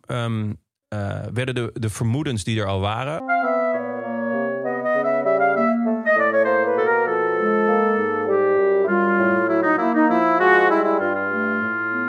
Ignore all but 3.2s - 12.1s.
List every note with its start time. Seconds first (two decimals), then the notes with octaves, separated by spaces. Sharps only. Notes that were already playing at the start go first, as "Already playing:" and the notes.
Already playing: C4
3.28 F5
3.42 B3 E5
3.74 A#2 C#5
4.03 A#3
4.33 C3
4.63 B3 D#5
4.84 D#5
4.94 C#3
5.04 E5
5.24 G3 E5
5.39 F5
5.55 A#3 E5
5.85 A3
6.05 D#5
6.15 A2 D5
6.33 C#5
6.45 A#3 C5
6.65 B4
6.76 B2 A4
6.85 A#4
7.06 F3 A4
7.37 G#3
7.67 A#3
7.97 G#2
8.27 G3 G4
8.57 F#2
8.83 E4
8.88 G3 F4
9.19 A2
9.48 F#3 E4
9.63 D#4
9.78 A#3 E4
9.94 D#4
10.09 F3 E4
10.39 G#3 F#4
10.70 G3 E4
10.84 E4
11.00 G2 F4
11.15 F4
11.30 A3
11.61 A2
11.91 B3